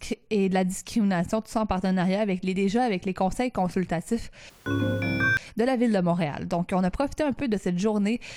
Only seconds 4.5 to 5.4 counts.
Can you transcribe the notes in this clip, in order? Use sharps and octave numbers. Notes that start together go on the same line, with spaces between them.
C#2 G#2 C#4 F#6
A#1 C4 C5
C2 C#3 F3 D7
A#2 C#6 G6